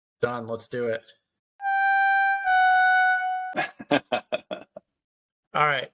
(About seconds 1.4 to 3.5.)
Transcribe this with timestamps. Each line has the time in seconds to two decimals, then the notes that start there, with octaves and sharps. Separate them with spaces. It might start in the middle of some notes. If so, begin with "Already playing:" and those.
1.62 G5
2.46 F#5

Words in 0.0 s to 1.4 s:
Done. Let's do it.